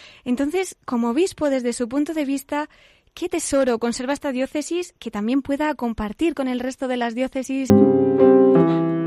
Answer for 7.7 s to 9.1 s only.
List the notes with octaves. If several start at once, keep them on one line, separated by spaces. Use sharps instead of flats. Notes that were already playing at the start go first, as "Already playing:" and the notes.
Already playing: G#2 C#3 G3 C4 G4
C#3
G3 C4 G4
E3